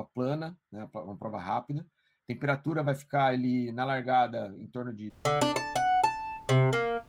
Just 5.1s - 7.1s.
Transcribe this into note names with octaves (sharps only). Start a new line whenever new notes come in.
D3
D4
A5
F#5
A5
C3
A#3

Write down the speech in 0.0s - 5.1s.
plana, né, uma prova rápida. Temperatura vai ficar ali na largada em torno de